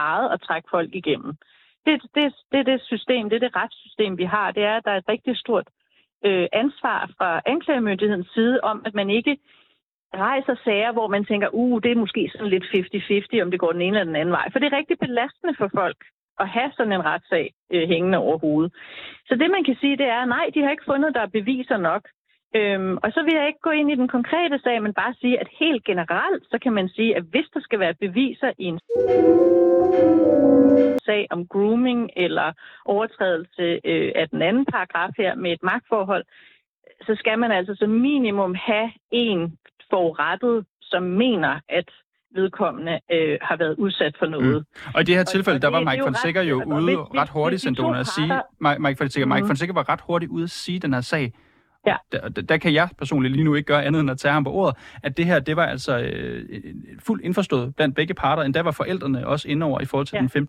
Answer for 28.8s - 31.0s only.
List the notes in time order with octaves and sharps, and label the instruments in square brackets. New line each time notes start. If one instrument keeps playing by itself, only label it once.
[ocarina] A#4
[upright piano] G4 [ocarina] B4
[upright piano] F#4
[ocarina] B4
[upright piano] E4
[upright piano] F4 [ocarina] B4
[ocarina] C5
[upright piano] F#4
D#4
E4
[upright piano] D4 [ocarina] B4
[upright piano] C#4
C4
C#4
D4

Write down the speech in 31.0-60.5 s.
sag om grooming eller overtrædelse øh, af den anden paragraf her med et magtforhold, så skal man altså som minimum have en forurettet, som mener, at vedkommende øh, har været udsat for noget. Mm. Og i det her tilfælde, der var Mike Fonseca jo ude hvis, ret hurtigt, Sendona, at sige, Mike Fonseca, mm. Mike Fonseca var ret hurtigt ude at sige den her sag. Ja. Der, der, der kan jeg personligt lige nu ikke gøre andet end at tage ham på ordet, at det her, det var altså øh, fuldt indforstået blandt begge parter, endda var forældrene også indover i forhold til ja, den